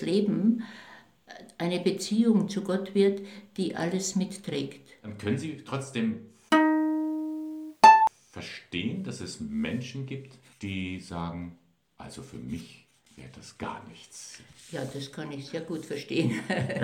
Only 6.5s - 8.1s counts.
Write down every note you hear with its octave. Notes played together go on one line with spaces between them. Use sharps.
D#4
A5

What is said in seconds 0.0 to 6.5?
Leben eine Beziehung zu Gott wird, die alles mitträgt. Dann können Sie trotzdem